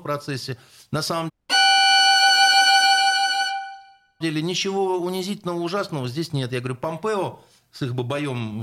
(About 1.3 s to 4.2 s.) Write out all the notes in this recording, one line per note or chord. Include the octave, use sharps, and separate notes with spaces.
G5 F#6